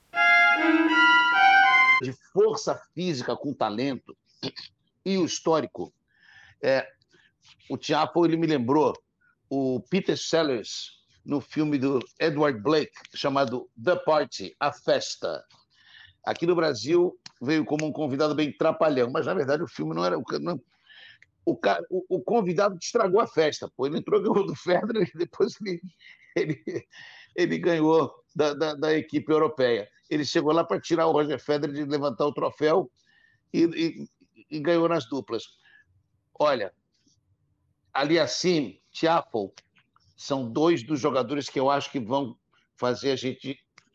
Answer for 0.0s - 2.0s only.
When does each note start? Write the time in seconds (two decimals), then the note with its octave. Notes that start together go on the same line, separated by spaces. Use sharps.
0.15 F5 G#5
0.58 D#4 E4
0.89 B5 F6
1.33 F#5 G5
1.65 C6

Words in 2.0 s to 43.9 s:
de força física com talento e o histórico. É, o Tiapo ele me lembrou o Peter Sellers no filme do Edward Blake chamado The Party, a festa. Aqui no Brasil veio como um convidado bem trapalhão, mas na verdade o filme não era o, o, o, convidado estragou a festa. Pô. Ele entrou ganhou do Federer e depois ele, ele, ele ganhou da, da, da, equipe europeia. Ele chegou lá para tirar o Roger Federer de levantar o troféu e, e, e ganhou nas duplas. Olha, ali assim, Tiafo, são dois dos jogadores que eu acho que vão fazer a gente